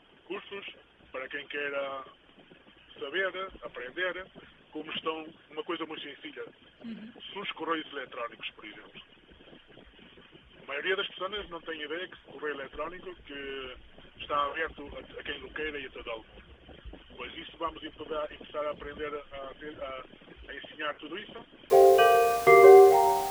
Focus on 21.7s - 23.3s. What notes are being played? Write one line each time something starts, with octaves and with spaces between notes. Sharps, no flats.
G4 A4 C5 D#5 F5 G5
A#4 F5 D6 G6 D#7 F#7
F#4 G4 A#4 F5 D6 C7
G4 C#5 F#5
F5 G5 A#5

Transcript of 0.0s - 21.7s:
cursos, para quem queira saber, aprender, como estão, uma coisa muito sencilla, uhum. os correios eletrónicos, por exemplo. A maioria das pessoas não tem ideia que o correio eletrónico que está aberto a, a quem o queira e a todo o mundo. Pois isso vamos começar a aprender a, a, a, ensinar tudo isso